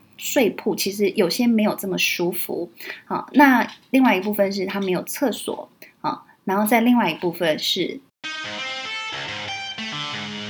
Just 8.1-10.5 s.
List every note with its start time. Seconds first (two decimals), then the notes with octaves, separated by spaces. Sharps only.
8.25 D#4
8.45 G#2
8.58 C4
8.85 A4
9.13 C#2
9.29 G#2
9.49 G5
9.78 A3
9.93 D3
10.13 G#2